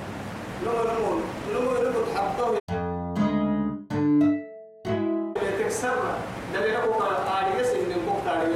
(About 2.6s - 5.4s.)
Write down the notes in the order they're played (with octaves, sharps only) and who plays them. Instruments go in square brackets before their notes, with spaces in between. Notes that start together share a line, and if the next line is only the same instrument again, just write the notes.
[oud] F2
D2 C#3 G#3
D3 D4
E5
G#3 E4 F#4